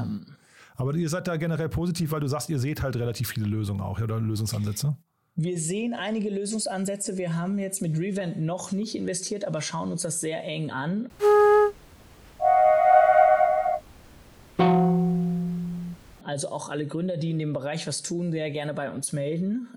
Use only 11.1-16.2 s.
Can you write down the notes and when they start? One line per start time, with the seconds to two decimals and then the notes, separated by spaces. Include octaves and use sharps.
11.21 G#4
12.40 D#5 F5 F#5 C#6
14.59 F3 F#4 C5 F5 F#5